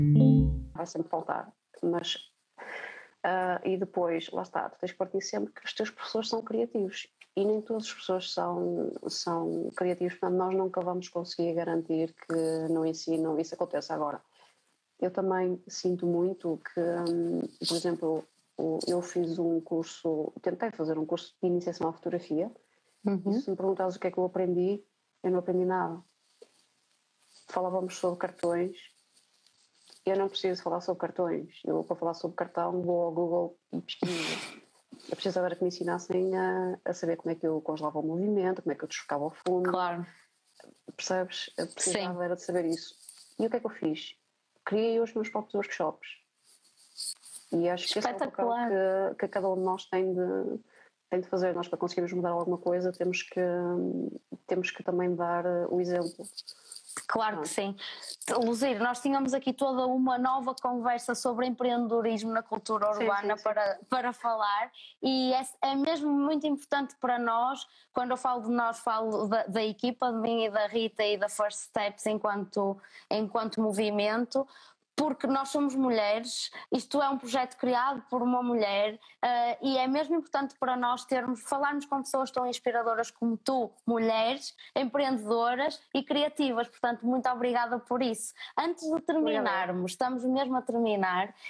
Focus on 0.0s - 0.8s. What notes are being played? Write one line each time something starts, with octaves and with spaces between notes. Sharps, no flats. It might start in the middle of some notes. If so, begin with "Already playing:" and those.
Already playing: D3
A3 C4
B1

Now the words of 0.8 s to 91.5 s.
Vai sempre faltar. Mas, uh, e depois, lá está, tu tens que partir sempre que os teus professores são criativos e nem todas as pessoas são, são criativas, portanto, nós nunca vamos conseguir garantir que no ensino isso aconteça agora. Eu também sinto muito que, hum, por exemplo, eu fiz um curso, tentei fazer um curso de iniciação à fotografia, uhum. e se me perguntares o que é que eu aprendi, eu não aprendi nada. Falávamos sobre cartões, eu não preciso falar sobre cartões, eu para falar sobre cartão vou ao Google e pesquiso. Eu precisava era que me ensinassem a, a saber como é que eu congelava o movimento, como é que eu desfocava o fundo. Claro. Percebes? Eu precisava Sim. era de saber isso. E o que é que eu fiz? Criei os meus próprios workshops. E acho que esse é o papel que, que cada um de nós tem de, tem de fazer. Nós, para conseguirmos mudar alguma coisa, temos que, temos que também dar o exemplo. Claro que sim. Luzir, nós tínhamos aqui toda uma nova conversa sobre empreendedorismo na cultura urbana sim, sim, para, para falar e é, é, mesmo muito importante para nós, quando eu falo de nós, falo da, da, equipa, de mim e da Rita e da First Steps enquanto, enquanto movimento, porque nós somos mulheres, isto é um projeto criado por uma mulher uh, e é mesmo importante para nós termos, falarmos com pessoas tão inspiradoras como tu, mulheres, empreendedoras e criativas, portanto muito obrigada por isso. Antes de terminarmos, estamos mesmo a terminar,